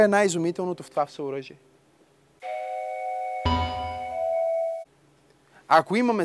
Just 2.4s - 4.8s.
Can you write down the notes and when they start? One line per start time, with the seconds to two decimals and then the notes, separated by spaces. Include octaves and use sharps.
2.43 C5 D#5 F#5
3.45 E2 B5
4.11 E5